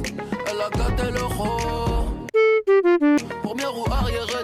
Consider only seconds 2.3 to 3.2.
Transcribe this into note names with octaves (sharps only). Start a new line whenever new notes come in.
A4
G4
F4
D4